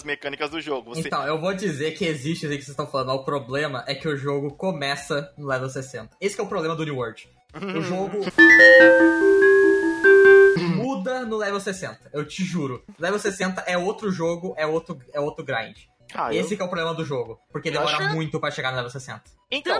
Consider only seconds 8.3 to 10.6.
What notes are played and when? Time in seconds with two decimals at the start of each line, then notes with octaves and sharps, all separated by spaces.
8.38 E4 A6
8.50 B6
8.59 C5 A#6
8.80 E4 G6
9.00 E4
9.21 G4
9.42 G4 G#6
9.63 E4
9.83 E4
10.04 G4 G6
10.25 G4 G6